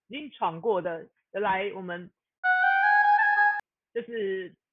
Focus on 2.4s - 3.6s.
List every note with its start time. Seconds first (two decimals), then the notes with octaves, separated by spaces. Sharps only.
2.44 F#5
2.63 G5
2.83 G#5
3.04 G#5
3.18 A5
3.23 G#5
3.36 G#5